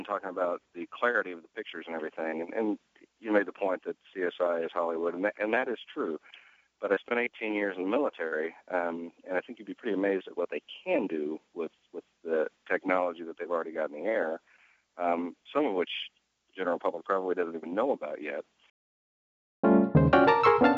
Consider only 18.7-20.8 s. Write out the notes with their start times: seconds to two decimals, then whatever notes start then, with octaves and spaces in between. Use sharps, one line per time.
19.63 G3 A3 C#4 F4
19.95 D#2 C#3 G#3 C5
20.13 C#4 F4 F#4 D5 G5 F6
20.27 A#4 A5 A#5 D6
20.43 G#4 A#4 C6 C#6 E6
20.61 B3 C#4 D4 F5 A5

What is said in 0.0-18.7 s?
in talking about the clarity of the pictures and everything, and, and you made the point that CSI is Hollywood, and that, and that is true. But I spent 18 years in the military, um, and I think you'd be pretty amazed at what they can do with with the technology that they've already got in the air. Um, some of which the general public probably doesn't even know about yet.